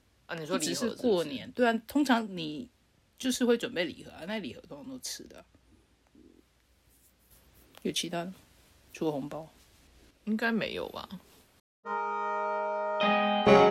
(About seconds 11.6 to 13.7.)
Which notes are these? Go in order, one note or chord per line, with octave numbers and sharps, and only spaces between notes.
G#3 A#4 D#5
G#3 B3 G#4 D#5 G5
C#3 F#3 G#3 C#4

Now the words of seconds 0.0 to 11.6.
啊？你说只是过年？对啊，通常你就是会准备礼盒啊，那礼盒通常都吃的。有其他的？除了红包？应该没有吧？